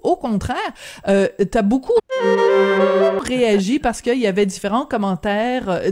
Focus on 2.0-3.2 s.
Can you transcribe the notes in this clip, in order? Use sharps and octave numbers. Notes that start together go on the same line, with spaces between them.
C5
G3 A#4
A#4
C5
C#5
E5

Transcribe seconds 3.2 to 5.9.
réagi parce qu'il y avait différents commentaires